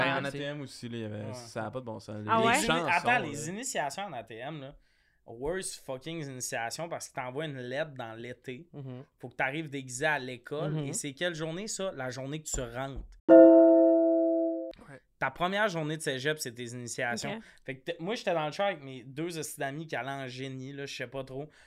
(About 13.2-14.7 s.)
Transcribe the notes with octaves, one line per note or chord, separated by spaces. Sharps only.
E4 C5 E5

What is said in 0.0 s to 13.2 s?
Ben, en ATM aussi, avait- Ouais. ça n'a pas de bon sens. Ah les ouais? Les chansons, Attends, là. les initiations en ATM, là. Worst fucking initiation parce que t'envoies une lettre dans l'été. Mhm. Faut que t'arrives déguisé à l'école. Mhm. Et c'est quelle journée, ça? La journée que tu rentres.